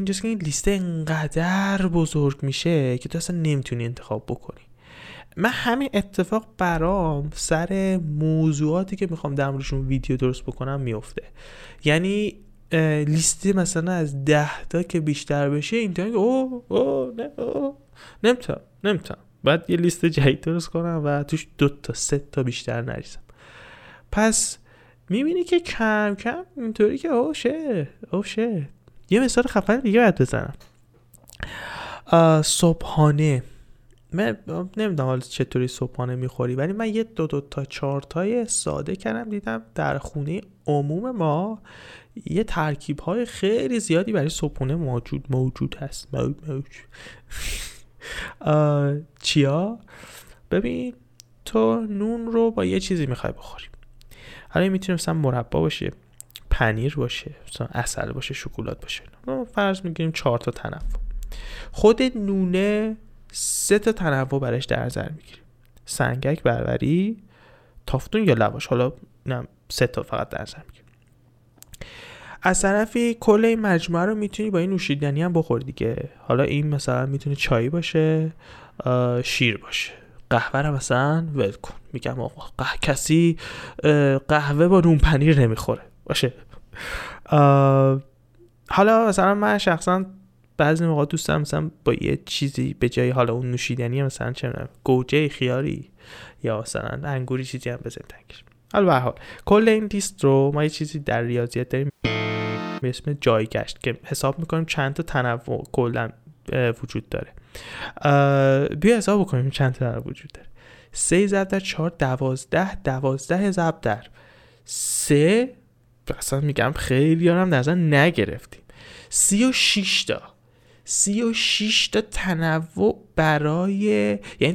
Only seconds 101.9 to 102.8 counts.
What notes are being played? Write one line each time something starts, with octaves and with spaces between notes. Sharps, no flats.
A2 F3 A3 D#4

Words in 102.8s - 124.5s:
به اسم جایگشت که حساب می‌کنیم چند تا تنوع کلا وجود داره. بیا حساب بکنیم چند تا تنوع وجود داره. سه ضرب در چهار دوازده دوازده ضرب در سه اصلا میگم خیلی هم در نگرفتیم. سی و تا سی و تا تنوع برای یعنی